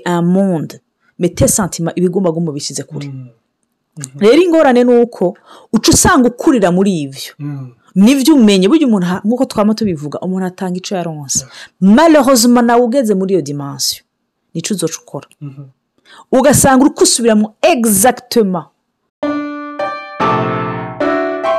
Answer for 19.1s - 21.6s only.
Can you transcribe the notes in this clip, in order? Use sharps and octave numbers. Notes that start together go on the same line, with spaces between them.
D4
D5 G5
A#1 C3 A3 A5 D6
D4 E4 F#4
E5 G5 C6 C#6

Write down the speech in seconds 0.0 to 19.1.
amonde mete santima ibigumbagumba bishyize kure. Rero ingorane ni uko uca usanga ukurira muri ibyo. Nibyo umenye burya umuntu nk'uko twaba tubivuga umuntu atanga icyo yaronse. Marehozima nawe ugeze muri iyo dimansiyo ni cyo uzoca ukora. Ugasanga uri kusubiramo egizagitema